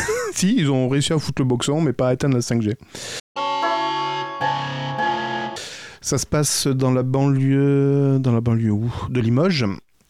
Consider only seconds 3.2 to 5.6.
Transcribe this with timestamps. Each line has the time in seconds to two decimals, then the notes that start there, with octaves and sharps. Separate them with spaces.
3.36 C#4 F#4 A5
3.62 E4 C#5
4.41 C#3 C5 G#5 A5
4.98 A3 F4 G#5